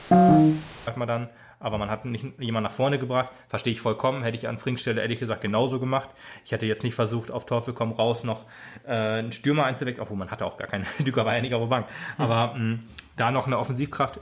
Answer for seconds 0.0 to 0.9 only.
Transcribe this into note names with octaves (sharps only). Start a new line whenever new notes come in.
F#3 F5
D#3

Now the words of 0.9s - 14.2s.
hat man dann, aber man hat nicht jemanden nach vorne gebracht. Verstehe ich vollkommen. Hätte ich an Frings Stelle ehrlich gesagt genauso gemacht. Ich hätte jetzt nicht versucht, auf Teufel komm raus noch äh, einen Stürmer einzuwechseln, obwohl man hatte auch gar keinen. Düker war ja nicht auf der Bank. Aber mh, da noch eine Offensivkraft.